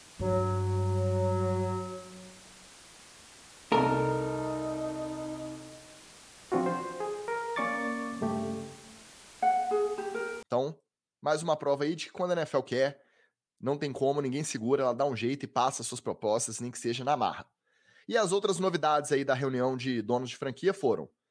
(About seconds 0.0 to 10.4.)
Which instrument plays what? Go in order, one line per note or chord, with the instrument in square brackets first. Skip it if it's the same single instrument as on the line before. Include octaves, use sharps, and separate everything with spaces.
[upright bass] G2 [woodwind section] F#3
[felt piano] C2 A4 [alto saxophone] D#4 [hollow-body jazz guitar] A#4
[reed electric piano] F3 C4 D4 F4 F#4
C5
G#4
A#4
A#3 C#4 D5 C#6 D6 A6
G2 C#3 A3 G4
[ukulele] F#5
G#4
G4
A#4